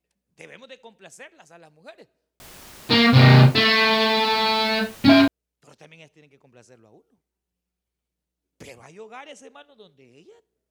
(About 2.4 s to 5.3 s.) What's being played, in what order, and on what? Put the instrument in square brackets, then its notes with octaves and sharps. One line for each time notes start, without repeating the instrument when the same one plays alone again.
[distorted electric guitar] A#3
C3 A#3
A3
C#4 E5